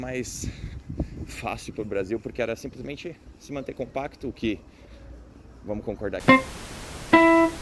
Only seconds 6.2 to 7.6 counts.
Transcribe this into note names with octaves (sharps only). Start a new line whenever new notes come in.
C4
E4